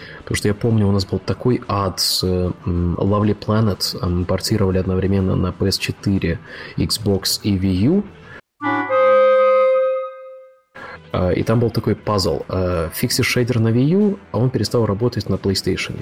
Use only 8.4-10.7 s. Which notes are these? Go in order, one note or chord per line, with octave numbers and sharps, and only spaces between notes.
A2 C#4 D4 F#4 B5 D6
C5 D#6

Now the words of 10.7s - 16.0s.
А, и там был такой пазл. А, фиксишь шейдер на Wii U, а он перестал работать на PlayStation.